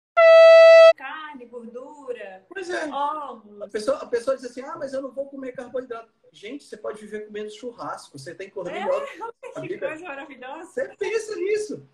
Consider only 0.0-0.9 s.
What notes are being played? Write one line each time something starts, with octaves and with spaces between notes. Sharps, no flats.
E5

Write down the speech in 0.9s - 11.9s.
Carne, gordura, pois é. ovos. A pessoa, a pessoa diz assim, ah, mas eu não vou comer carboidrato. Gente, você pode viver comendo churrasco, você tem carboidrato. É, que coisa maravilhosa. Você pensa nisso.